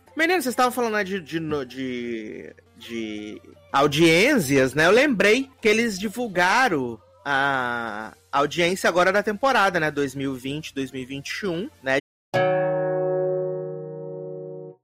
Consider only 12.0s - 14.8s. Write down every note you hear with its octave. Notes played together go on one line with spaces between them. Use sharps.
D#3 F#3